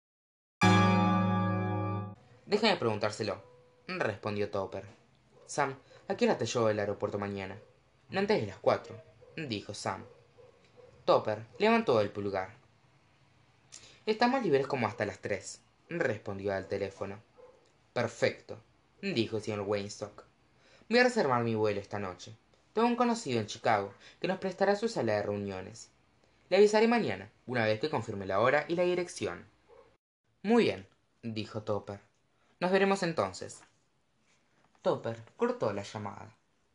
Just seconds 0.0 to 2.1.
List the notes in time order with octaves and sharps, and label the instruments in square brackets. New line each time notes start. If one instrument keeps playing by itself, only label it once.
[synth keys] G#2 F#3 G#5 D6